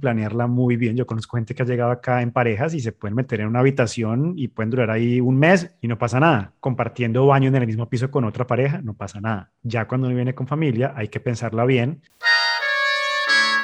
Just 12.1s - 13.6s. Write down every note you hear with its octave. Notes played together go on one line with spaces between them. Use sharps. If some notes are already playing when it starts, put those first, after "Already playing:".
A#4 B4 D#5 F5 G#5 A#5
C#5 D5
A3 D4 E4 A4 C#5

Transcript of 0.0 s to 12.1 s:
planearla muy bien. Yo conozco gente que ha llegado acá en parejas y se pueden meter en una habitación y pueden durar ahí un mes y no pasa nada. Compartiendo baño en el mismo piso con otra pareja, no pasa nada. Ya cuando uno viene con familia, hay que pensarla bien.